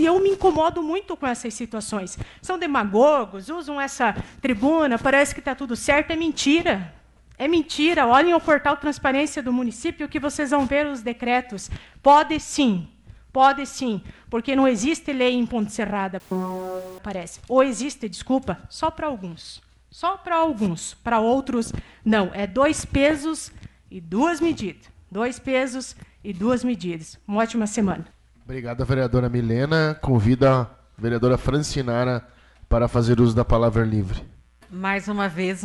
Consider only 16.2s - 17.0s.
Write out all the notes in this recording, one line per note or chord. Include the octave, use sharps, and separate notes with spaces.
F#3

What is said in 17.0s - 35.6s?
parece. Ou existe, desculpa, só para alguns. Só para alguns. Para outros, não. É dois pesos e duas medidas. Dois pesos e duas medidas. Uma ótima semana. Obrigado, vereadora Milena. Convida a vereadora Francinara para fazer uso da palavra livre. Mais uma vez,